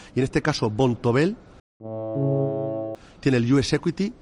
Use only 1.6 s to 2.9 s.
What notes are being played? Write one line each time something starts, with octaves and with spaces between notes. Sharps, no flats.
A2
C#3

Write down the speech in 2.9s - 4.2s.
tiene el US Equity.